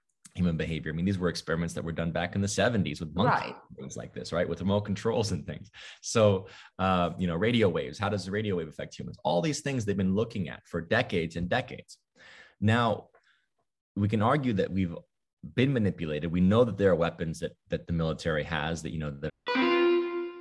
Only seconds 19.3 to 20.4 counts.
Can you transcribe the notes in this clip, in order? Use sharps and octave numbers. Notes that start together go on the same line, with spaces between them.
B4
C4
F4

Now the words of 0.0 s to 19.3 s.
human behavior. I mean, these were experiments that were done back in the 70s with monkeys, right. things like this, right? With remote controls and things. So, uh, you know, radio waves, how does the radio wave affect humans? All these things they've been looking at for decades and decades. Now, we can argue that we've been manipulated. We know that there are weapons that that the military has that you know that